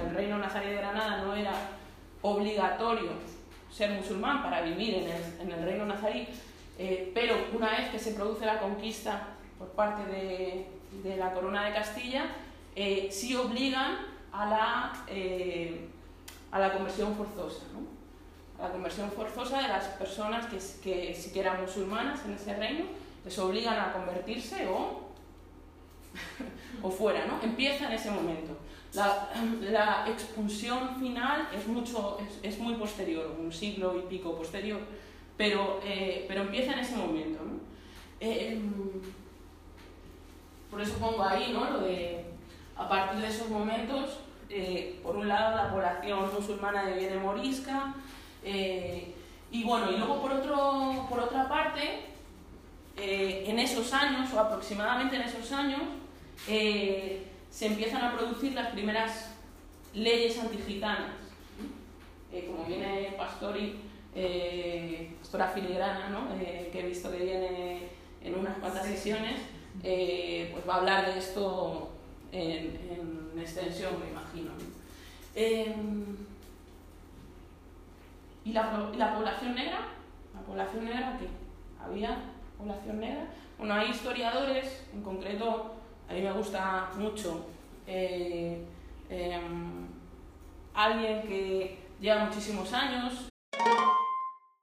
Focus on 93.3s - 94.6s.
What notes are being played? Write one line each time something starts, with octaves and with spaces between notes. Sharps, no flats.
C#5
A#5
A#4
D6
C6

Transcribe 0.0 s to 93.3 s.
el reino nazarí de Granada no era obligatorio ser musulmán para vivir en el, en el reino nazarí, pero una vez que se produce la conquista por parte de, de la corona de Castilla, eh, sí obligan a la, eh, a la conversión forzosa, ¿no? a la conversión forzosa de las personas que, que eran musulmanas en ese reino, les obligan a convertirse o, o fuera, ¿no? empieza en ese momento. La, la expulsión final es, mucho, es, es, muy posterior, un siglo y pico posterior, pero, eh, pero empieza en ese momento. Eh, por eso pongo ahí ¿no? de a partir de esos momentos, eh, por un lado, la población musulmana deviene morisca, eh, y bueno, y luego por, otro, por otra parte, en esos años, o aproximadamente en esos años, se empiezan a producir las primeras leyes antigitanas. como viene Pastori, Pastora Filigrana, ¿no? que he visto que viene en unas cuantas sesiones, pues va a hablar de esto en, en extensión, me imagino. Eh, ¿y, la, ¿Y la población negra? ¿La población negra qué? ¿Había población negra? Bueno, hay historiadores, en concreto, a mí me gusta mucho eh, eh, alguien que lleva muchísimos años